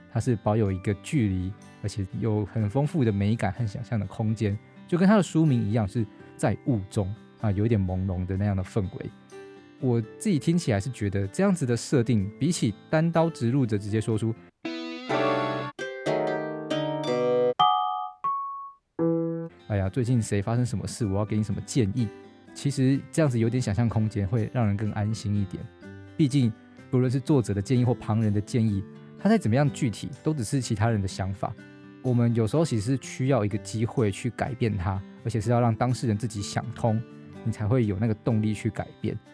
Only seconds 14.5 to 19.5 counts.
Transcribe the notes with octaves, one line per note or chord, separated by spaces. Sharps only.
B3 E4
C2 F#3 A3 D4 D#4 G4 C#5 F5
G4 C5
D#3 F#3 A3 G#4
G4
D3 D#4 A#4
B2 D6
F#5 G#5 D6 D#6 G7
C#6
E3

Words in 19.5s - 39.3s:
“哎呀，最近谁发生什么事，我要给你什么建议”。其实这样子有点想象空间，会让人更安心一点。毕竟，不论是作者的建议或旁人的建议，他再怎么样具体，都只是其他人的想法。我们有时候其实是需要一个机会去改变它，而且是要让当事人自己想通，你才会有那个动力去改变。